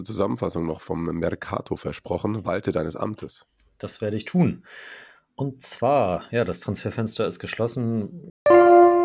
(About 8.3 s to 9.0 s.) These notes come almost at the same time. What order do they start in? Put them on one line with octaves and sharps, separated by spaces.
D5 F4 F5